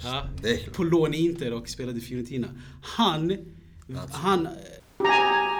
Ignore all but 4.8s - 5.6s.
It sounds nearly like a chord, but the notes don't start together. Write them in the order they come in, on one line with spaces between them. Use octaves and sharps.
G4 A#5 G#5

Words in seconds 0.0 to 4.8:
Ja, Det är klart. på lån i Inter och spelade i Fiorentina. Han, Alltså. han,